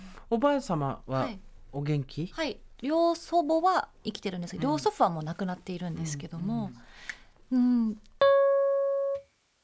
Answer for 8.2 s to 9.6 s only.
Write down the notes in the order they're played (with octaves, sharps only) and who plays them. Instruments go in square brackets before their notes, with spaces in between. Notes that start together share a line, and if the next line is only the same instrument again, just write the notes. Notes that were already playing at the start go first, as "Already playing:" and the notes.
[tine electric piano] C#5